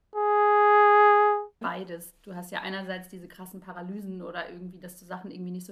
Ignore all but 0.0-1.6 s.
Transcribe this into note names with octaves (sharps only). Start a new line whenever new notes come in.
G#4